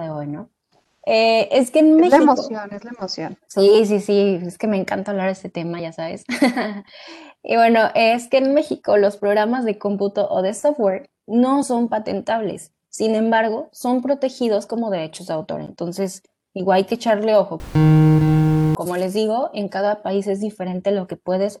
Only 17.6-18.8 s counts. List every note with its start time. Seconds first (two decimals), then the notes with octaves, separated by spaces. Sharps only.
17.75 D#3
18.21 D#3